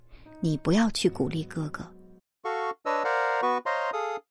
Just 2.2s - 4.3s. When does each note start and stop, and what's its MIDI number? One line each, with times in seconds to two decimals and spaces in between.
2.45 2.70 66
2.45 2.70 69
2.45 2.70 77
2.45 2.70 85
2.86 3.03 62
2.86 3.03 71
2.86 3.03 73
2.86 3.03 75
2.86 3.03 88
3.04 3.41 70
3.04 3.41 72
3.04 3.41 74
3.04 3.41 77
3.04 3.41 78
3.04 3.41 82
3.42 3.58 59
3.42 3.58 66
3.42 3.58 71
3.42 3.58 85
3.66 3.90 72
3.66 3.90 73
3.66 3.90 75
3.66 3.90 77
3.66 3.90 82
3.66 3.90 84
3.93 4.16 68
3.93 4.16 69
3.93 4.16 77
3.93 4.16 87